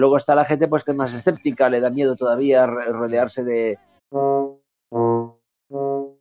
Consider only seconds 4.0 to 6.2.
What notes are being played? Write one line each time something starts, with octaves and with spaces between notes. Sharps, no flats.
C#3
A#2
C#3